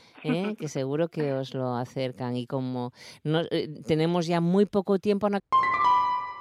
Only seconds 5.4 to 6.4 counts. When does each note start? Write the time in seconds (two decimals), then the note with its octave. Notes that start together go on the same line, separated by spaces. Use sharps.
5.52 C6
5.63 B6
5.74 D6
5.84 B5